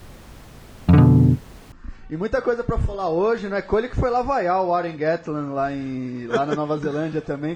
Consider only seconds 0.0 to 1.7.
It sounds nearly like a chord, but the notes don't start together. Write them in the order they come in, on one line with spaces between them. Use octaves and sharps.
F2 D3 B2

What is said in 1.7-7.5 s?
E muita coisa para falar hoje, né? Cole que foi lá vaiar o Warren Gatland lá, em, lá na Nova Zelândia também,